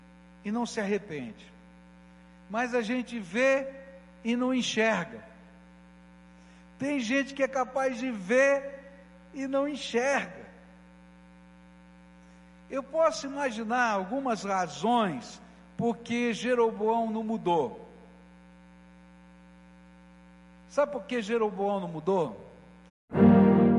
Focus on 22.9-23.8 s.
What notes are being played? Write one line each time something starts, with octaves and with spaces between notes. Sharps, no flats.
G2 D#3 F3 G3 A#3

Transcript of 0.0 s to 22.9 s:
e não se arrepende. Mas a gente vê e não enxerga. Tem gente que é capaz de ver e não enxerga. Eu posso imaginar algumas razões porque Jeroboão não mudou. Sabe por que Jeroboão não mudou?